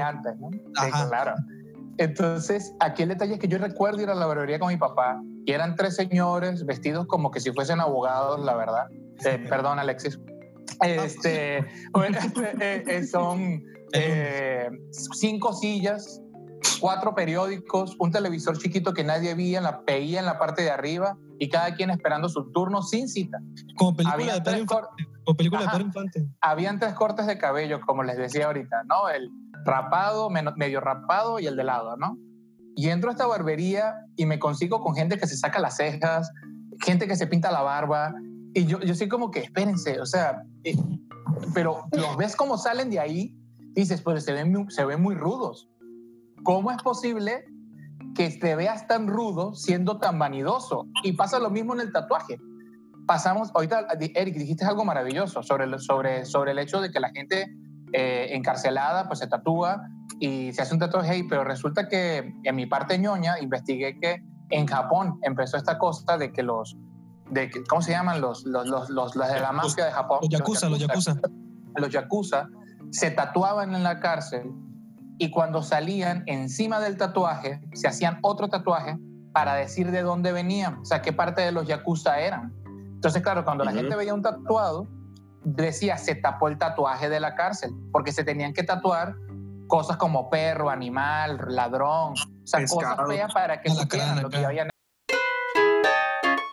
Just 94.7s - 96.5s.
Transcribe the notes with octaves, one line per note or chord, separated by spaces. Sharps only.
B4 C5
E4 G#4
C#5 D#5 G5 A5
C#4 F4 D#5
C#6